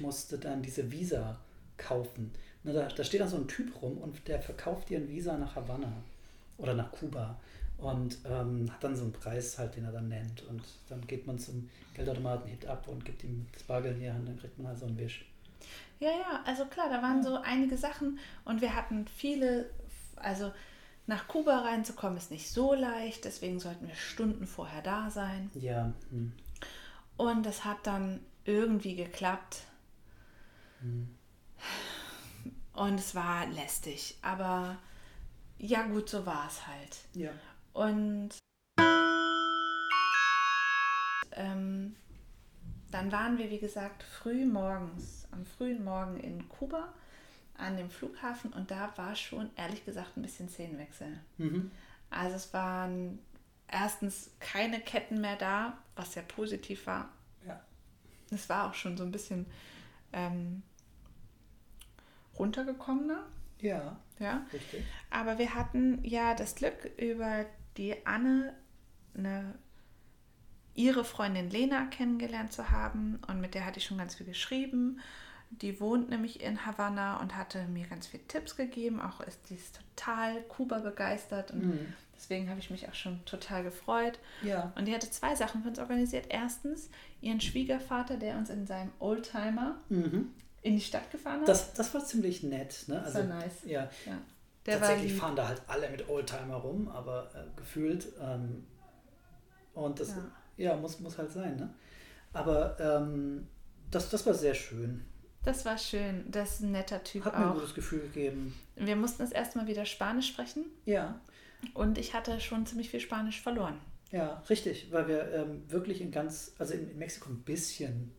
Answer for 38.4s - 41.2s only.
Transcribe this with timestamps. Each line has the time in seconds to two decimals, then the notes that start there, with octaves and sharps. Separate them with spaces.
38.78 E4 E6 F#6 G7
39.90 C#6 C#7 F7
40.12 G#6 E7